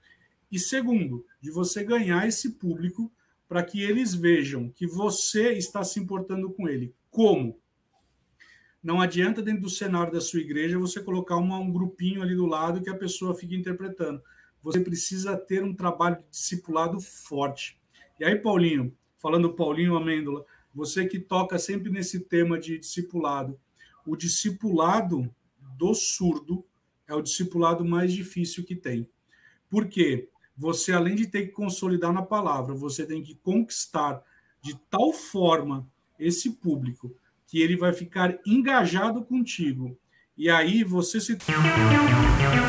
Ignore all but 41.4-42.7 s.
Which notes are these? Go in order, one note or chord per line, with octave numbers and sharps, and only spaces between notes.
D#3
E4
A2
D4
B2
G#1
C#3
B3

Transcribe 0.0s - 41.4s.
E segundo, de você ganhar esse público para que eles vejam que você está se importando com ele. Como? Não adianta dentro do cenário da sua igreja você colocar uma, um grupinho ali do lado que a pessoa fica interpretando. Você precisa ter um trabalho de discipulado forte. E aí, Paulinho, falando Paulinho Amêndola, você que toca sempre nesse tema de discipulado, o discipulado do surdo é o discipulado mais difícil que tem. Por quê? você, além de ter que consolidar na palavra, você tem que conquistar de tal forma esse público que ele vai ficar engajado contigo. E aí você se